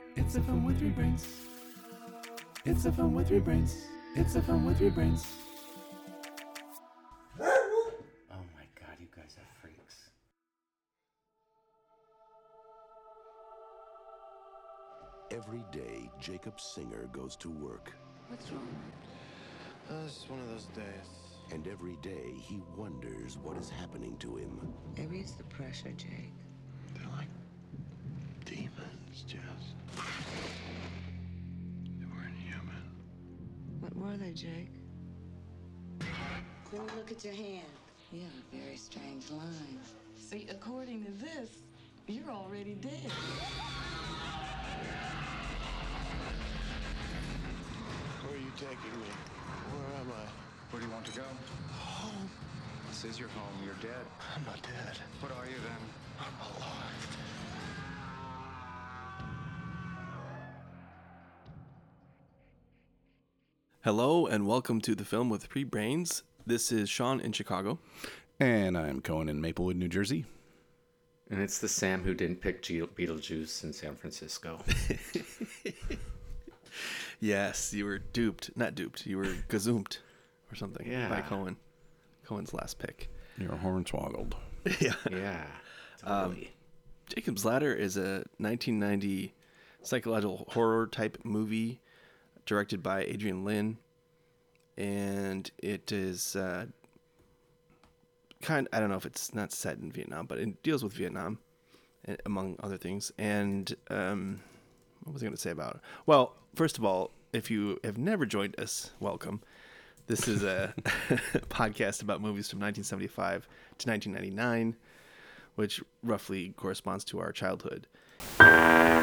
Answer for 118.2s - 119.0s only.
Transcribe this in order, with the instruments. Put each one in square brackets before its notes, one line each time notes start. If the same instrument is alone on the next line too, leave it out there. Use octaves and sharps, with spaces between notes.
[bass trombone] E2 [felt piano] G6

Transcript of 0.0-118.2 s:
It's a film with three brains. It's a film with three brains. It's a film with three brains. Oh my god, you guys are freaks. Every day, Jacob Singer goes to work, What's wrong? Uh, it's one of those days. And every day he wonders what is happening to him. Maybe it's the pressure, Jake. They're like demons, Jess. They weren't human. What were they, Jake? Let me look at your hand. You have a very strange line. See, according to this, you're already dead. Where are you taking me? Where am I? Where do you want to go? Home. This is your home. You're dead. I'm not dead. What are you then? I'm alive. Hello and welcome to the film with three brains. This is Sean in Chicago. And I'm Cohen in Maplewood, New Jersey. And it's the Sam who didn't pick Beetlejuice in San Francisco. Yes, you were duped. Not duped. You were gazoomed or something Yeah. by Cohen. Cohen's last pick. You're hornswoggled. yeah. yeah, totally. Jacob's Ladder is a 1990 psychological horror type movie directed by Adrian Lyne, and it is uh, kind. I don't know if it's not set in Vietnam, but it deals with Vietnam, among other things. And um, what was I going to say about it? Well, first of all, if you have never joined us, welcome. This is a podcast about movies from 1975 to 1999 which roughly corresponds to our childhood.